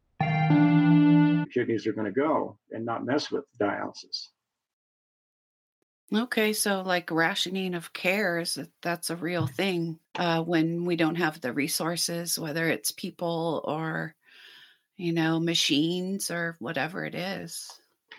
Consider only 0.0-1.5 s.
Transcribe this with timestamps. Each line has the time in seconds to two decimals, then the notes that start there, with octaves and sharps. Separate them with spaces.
0.20 D#3 F5 G5
0.50 E3 D4